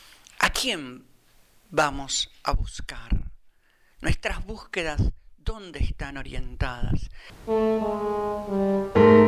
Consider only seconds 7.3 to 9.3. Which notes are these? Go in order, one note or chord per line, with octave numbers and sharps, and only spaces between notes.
A3
G#3
G3
G#2 A3 A#4